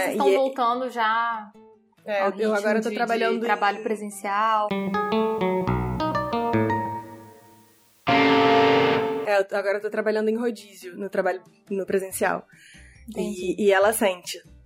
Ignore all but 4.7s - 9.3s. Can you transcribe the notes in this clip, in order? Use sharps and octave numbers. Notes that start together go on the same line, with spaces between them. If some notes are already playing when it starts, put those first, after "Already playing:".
G3
G#4
A3
F#3
B1
D#4
D5
A#3
A2
A#5
C3 A#3 C#4 A4 F5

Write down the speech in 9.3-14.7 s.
É, eu agora tô trabalhando em rodízio no trabalho no presencial. E, e, ela sente.